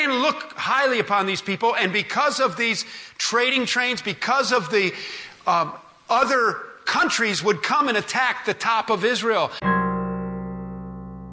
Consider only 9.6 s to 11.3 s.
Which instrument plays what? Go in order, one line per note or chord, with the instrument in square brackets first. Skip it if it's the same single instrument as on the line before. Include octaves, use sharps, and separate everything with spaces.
[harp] C2 F#3 A#4 C6 G#6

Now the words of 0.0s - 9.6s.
didn't look highly upon these people, and because of these trading trains, because of the um, other countries would come and attack the top of Israel